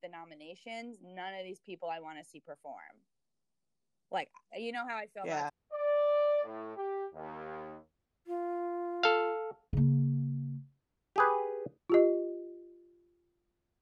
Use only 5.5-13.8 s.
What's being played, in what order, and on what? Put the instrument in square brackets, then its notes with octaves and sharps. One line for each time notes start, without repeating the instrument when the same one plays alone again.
[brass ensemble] D5
A2
G4
D#2
[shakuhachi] F4
[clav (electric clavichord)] A4 F5
[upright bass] C#3 A#3
[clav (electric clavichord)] G4 G#4 B4
[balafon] F4 G4 D#5